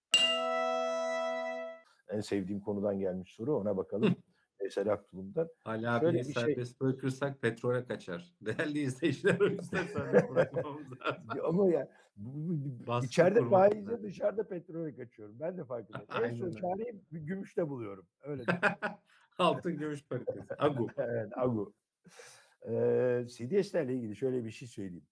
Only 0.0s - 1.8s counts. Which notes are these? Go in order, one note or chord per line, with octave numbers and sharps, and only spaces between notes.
B3 E5 F7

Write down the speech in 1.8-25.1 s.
En sevdiğim konudan gelmiş soru. Ona bakalım. Veysel Aktulum'dan. Ali Şöyle bir şey- serbest bırakırsak petrole kaçar. Değerli izleyiciler o yüzden serbest bırakmamız lazım. Ama ya Baskı içeride lazım. dışarıda petrole kaçıyorum. Ben de farkındayım. en son çareyi gümüşte buluyorum. Öyle. Altın gümüş paritesi. Agu. evet, Agu. Ee, CDS'lerle ilgili şöyle bir şey söyleyeyim.